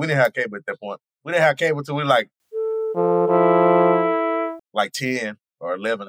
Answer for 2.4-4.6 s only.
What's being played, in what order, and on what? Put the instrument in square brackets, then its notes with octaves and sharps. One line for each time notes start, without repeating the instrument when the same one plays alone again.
[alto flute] A4
[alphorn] F3 [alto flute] A4
[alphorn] F3 [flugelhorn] E4